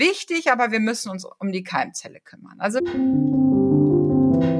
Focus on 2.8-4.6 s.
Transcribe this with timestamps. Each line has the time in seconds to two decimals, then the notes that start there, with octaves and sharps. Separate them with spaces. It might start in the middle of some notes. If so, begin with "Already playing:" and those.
Already playing: F4
2.94 C4
3.13 D3
3.33 C4
3.52 G3
3.71 D3
3.90 F4
4.09 C4
4.30 E3